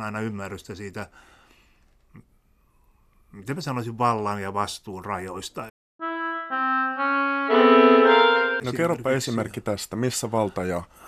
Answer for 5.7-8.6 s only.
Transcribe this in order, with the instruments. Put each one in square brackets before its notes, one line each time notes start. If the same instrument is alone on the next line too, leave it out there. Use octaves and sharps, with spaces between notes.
[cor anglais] E4
C4
C#4
[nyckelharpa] B3 C4 [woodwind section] G#4 A4 [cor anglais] E5
[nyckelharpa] A#4 F5 [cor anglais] C5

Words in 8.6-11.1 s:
No kerropa esimerkki tästä, missä valta ja